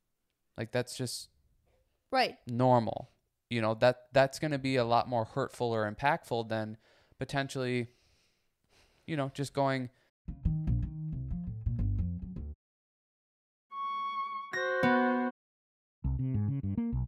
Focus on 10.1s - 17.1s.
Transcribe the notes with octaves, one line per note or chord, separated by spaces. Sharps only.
C#3
D#3
A#1
D#3
C2
F3
A2
A#2
G1
F2
F#2
D2
C#6
F#4 C5 A#6
B3
C2
C3
G#2
C#3
G2
A#3
B1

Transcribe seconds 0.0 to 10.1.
Like that's just Right. normal. You know, that that's going to be a lot more hurtful or impactful than potentially you know, just going,